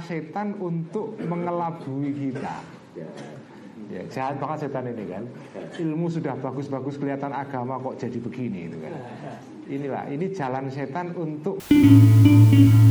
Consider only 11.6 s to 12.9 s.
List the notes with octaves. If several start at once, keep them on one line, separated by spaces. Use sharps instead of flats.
D4
A2 C#4
A2 D4
C#4
A2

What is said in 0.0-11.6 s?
setan untuk mengelabui kita. Ya, jahat banget setan ini kan. Ilmu sudah bagus-bagus kelihatan agama kok jadi begini itu kan. Inilah, ini jalan setan untuk